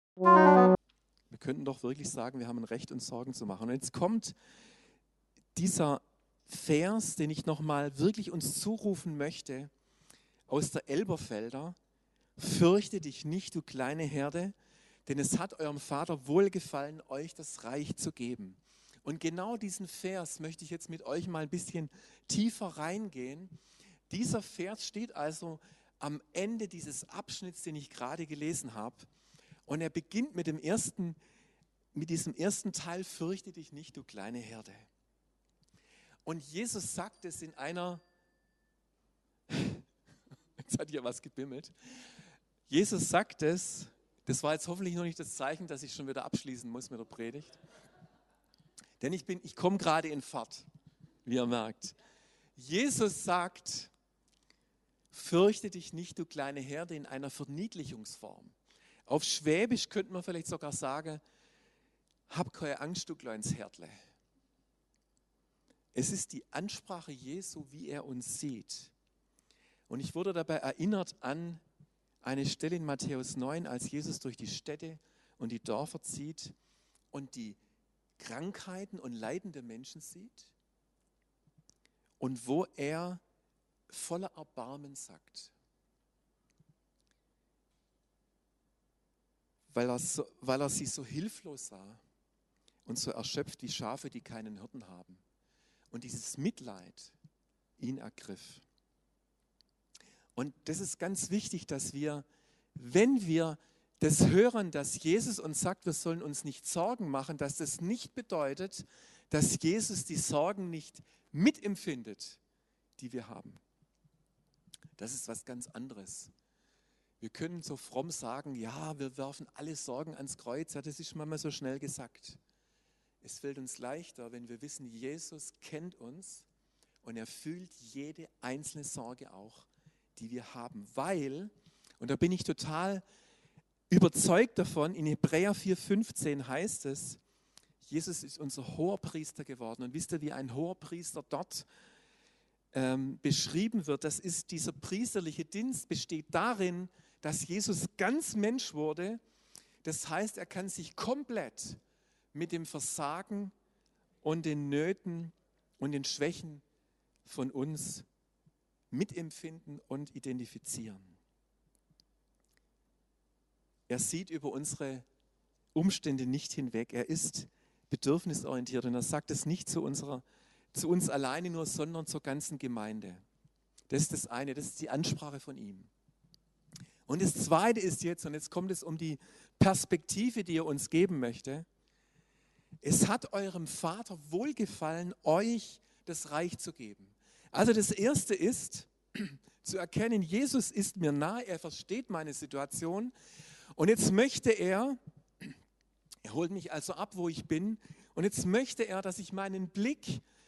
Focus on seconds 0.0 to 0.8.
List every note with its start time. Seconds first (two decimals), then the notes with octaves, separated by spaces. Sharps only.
0.19 F#3
0.25 F4
0.35 D#4
0.45 D4
0.55 B3